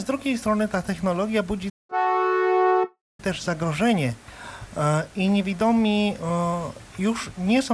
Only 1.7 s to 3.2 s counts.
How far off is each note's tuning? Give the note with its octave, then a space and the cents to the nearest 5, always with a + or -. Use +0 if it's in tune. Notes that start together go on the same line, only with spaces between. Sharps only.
F#4 +0 A4 +0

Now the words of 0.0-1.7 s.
z drugiej strony ta technologia budzi